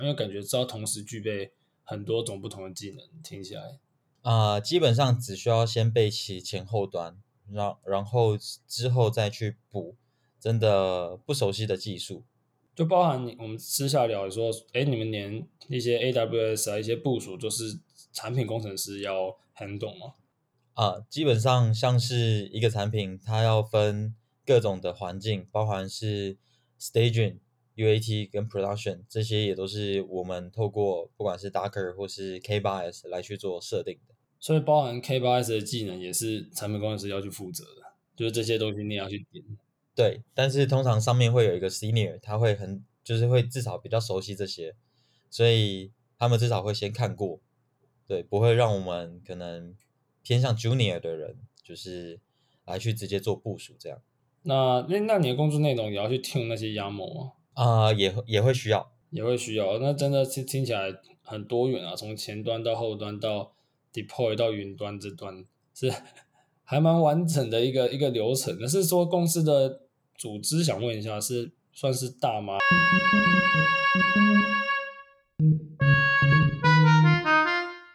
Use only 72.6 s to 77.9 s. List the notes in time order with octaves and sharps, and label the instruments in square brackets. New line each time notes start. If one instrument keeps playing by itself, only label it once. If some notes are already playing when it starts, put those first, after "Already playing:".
Already playing: [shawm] C#5
[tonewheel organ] F3
F#3
G#3
F3
F#3
D#3
F#3
G#3
D#3
[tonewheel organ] C#3 [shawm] C#5
[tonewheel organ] C#3
D#3
C#3
[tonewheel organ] D#3 [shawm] B4
[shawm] A#4
F4
D#4
F4